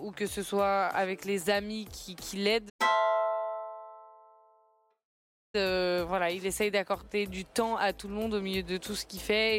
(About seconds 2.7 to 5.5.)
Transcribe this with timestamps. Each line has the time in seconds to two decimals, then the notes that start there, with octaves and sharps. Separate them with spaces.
2.81 A4 C5 E5 F5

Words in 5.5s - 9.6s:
euh, voilà, il essaye d'accorder du temps à tout le monde au milieu de tout ce qu'il fait.